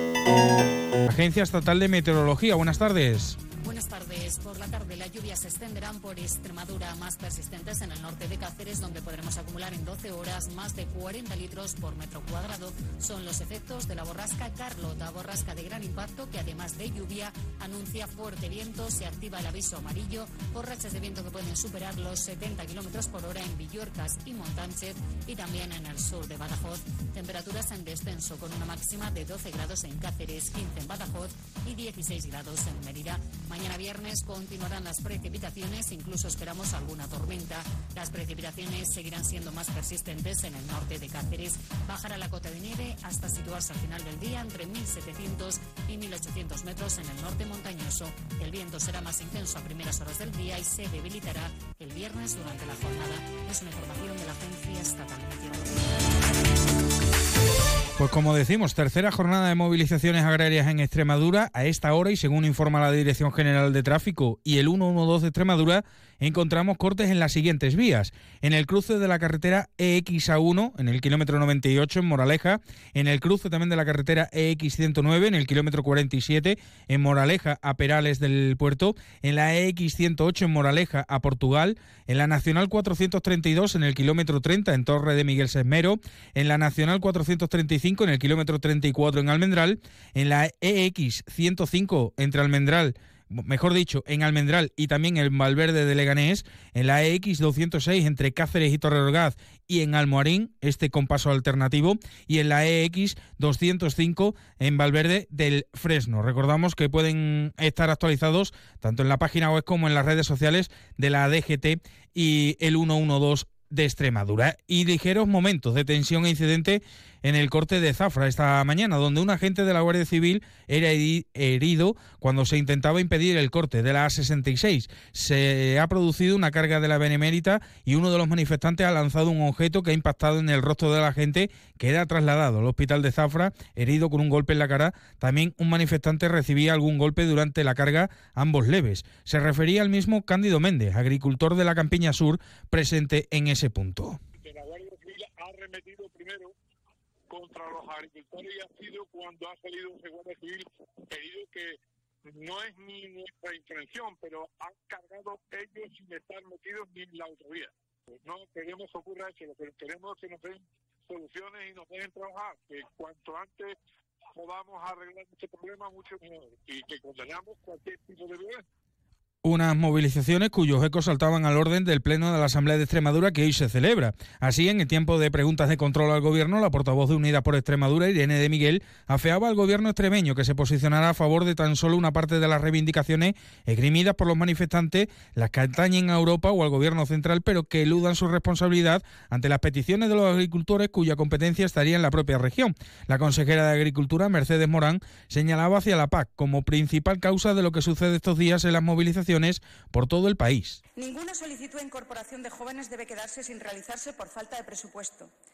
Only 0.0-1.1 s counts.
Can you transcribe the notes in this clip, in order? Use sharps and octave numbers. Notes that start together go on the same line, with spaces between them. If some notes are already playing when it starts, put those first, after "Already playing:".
Already playing: E2
A5 B5
B2 F#3 A#3 B5
G#5 A#5
G#5
E2 G5 A5
B2